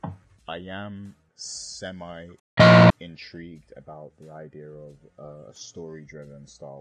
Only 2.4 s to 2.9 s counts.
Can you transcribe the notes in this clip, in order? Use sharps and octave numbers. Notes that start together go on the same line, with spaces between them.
A#2 F3 D#5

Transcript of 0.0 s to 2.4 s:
I am semi